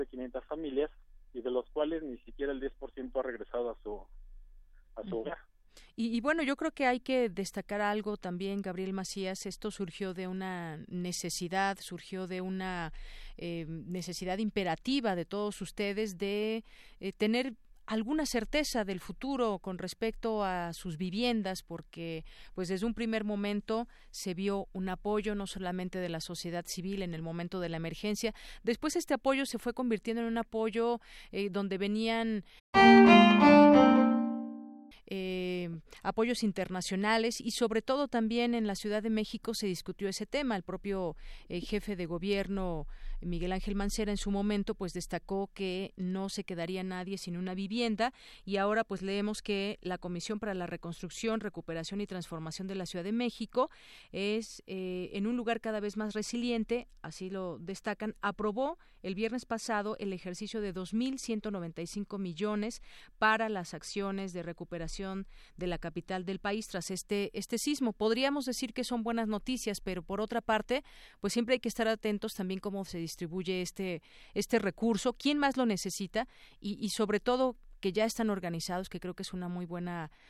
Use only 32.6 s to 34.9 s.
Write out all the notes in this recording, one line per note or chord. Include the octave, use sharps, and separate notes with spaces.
A#3 G4
G#3 F4
G#3 D4
A#3 C4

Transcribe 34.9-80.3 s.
eh, apoyos internacionales y sobre todo también en la Ciudad de México se discutió ese tema. El propio eh, jefe de gobierno Miguel Ángel Mancera en su momento pues destacó que no se quedaría nadie sin una vivienda y ahora pues leemos que la para la Reconstrucción, Recuperación y Transformación de la Ciudad de México es eh, en un lugar cada vez más resiliente, así lo destacan, aprobó el viernes pasado el ejercicio de 2.195 millones para las acciones de recuperación de la capital del país tras este, este sismo. Podríamos decir que son buenas noticias, pero por otra parte, pues siempre hay que estar atentos también cómo se distribuye este, este recurso, quién más lo necesita y sobre todo que ya están organizados, que creo que es una muy buena